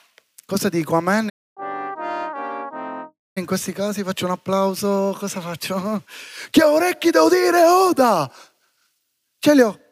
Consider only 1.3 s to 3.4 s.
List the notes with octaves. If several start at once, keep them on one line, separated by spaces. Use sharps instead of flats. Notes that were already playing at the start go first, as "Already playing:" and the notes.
C#3 F#3 B3 D4 G4
G3 A#3 D4 D#4 F4
A#3 C#4 D4 G4
A2 F3 A3 C4 D#4